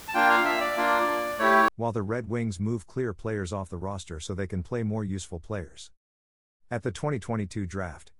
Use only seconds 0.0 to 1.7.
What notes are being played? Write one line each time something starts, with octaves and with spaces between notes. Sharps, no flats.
A5
A#3 D4 F4 G5
F5
E5
D5
A#3 D4 F4
A3 E4 G4 C#5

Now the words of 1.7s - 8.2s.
while the Red Wings move clear players off the roster so they can play more useful players. At the 2022 draft,